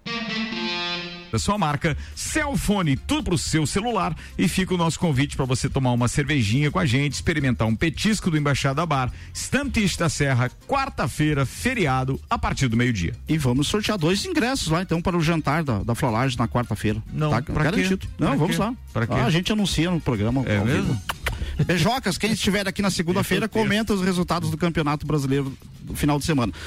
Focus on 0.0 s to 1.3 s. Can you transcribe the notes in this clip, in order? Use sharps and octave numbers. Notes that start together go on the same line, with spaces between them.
A#3
A3
F3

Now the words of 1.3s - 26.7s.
a sua marca, Celfone, tudo pro seu celular e fica o nosso convite para você tomar uma cervejinha com a gente, experimentar um petisco do Embaixada Bar, Estantista da Serra, quarta-feira, feriado, a partir do meio-dia. E vamos sortear dois ingressos lá, então, para o jantar da, da Flolage na quarta-feira. Não, tá garantido. Não, pra vamos quê? lá. Para quê? Ah, a gente anuncia no programa. É mesmo? Beijocas, quem estiver aqui na segunda-feira, comenta os resultados do Campeonato Brasileiro do final de semana.